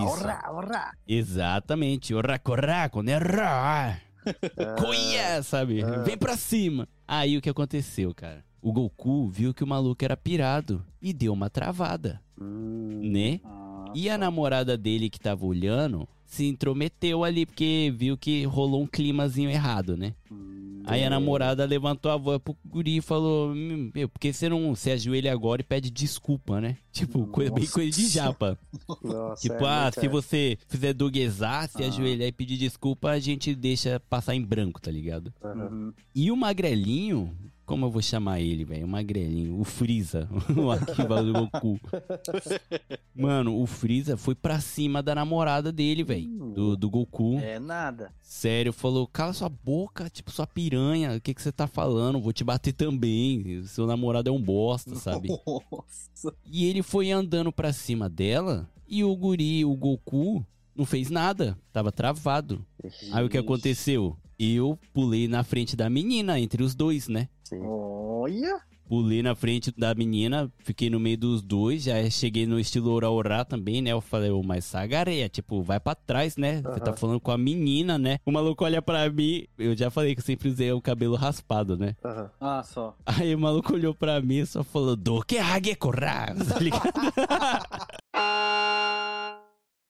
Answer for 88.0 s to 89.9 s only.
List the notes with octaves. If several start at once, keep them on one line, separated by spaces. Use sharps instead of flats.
G#3 F6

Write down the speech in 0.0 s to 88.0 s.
orra, orra. Exatamente. O racoraco, né? Rá. Coia, sabe? Vem pra cima. Aí o que aconteceu, cara? O Goku viu que o maluco era pirado e deu uma travada, Hum, né? Ah, E a namorada dele que tava olhando se intrometeu ali, porque viu que rolou um climazinho errado, né? Aí a namorada levantou a voz pro guri e falou: "Hum, Meu, por que você não se ajoelha agora e pede desculpa, né? Tipo, coisa, bem coisa de japa. nossa, Tipo, é ah, se você fizer doguezar, se ajoelhar e pedir desculpa, a gente deixa passar em branco, tá ligado? Uhum. E o magrelinho, como eu vou chamar ele, velho? O magrelinho, o Freeza, o Akiba do Goku. Mano, o Freeza foi pra cima da namorada dele, velho. Do, do Goku. É nada. Sério, falou, cala sua boca, tipo, sua piranha, o que que você tá falando? Vou te bater também, seu namorado é um bosta, sabe? Nossa. E ele foi andando pra cima dela e o guri, o Goku, não fez nada, tava travado. Aí o que aconteceu? Eu pulei na frente da menina, entre os dois, né? Sim. Olha. Pulei na frente da menina, fiquei no meio dos dois, já cheguei no estilo ora também, né? Eu falei, ô, mas sagareia, tipo, vai pra trás, né? Você tá Aham. falando com a menina, né? O maluco olha pra mim, eu já falei que eu sempre usei o cabelo raspado, né? Aham. Ah, só. Aí o maluco olhou pra mim e só falou, do que hague corrar, tá ligado?